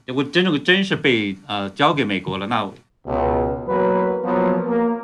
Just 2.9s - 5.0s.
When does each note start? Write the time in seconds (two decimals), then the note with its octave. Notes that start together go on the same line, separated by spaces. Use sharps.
3.07 C#2 B2
3.67 E2 F#3 A#3 B4
4.24 F3 F#3 A#3 B3
4.68 A#3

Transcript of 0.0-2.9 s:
如果真正真是被呃交给美国了，那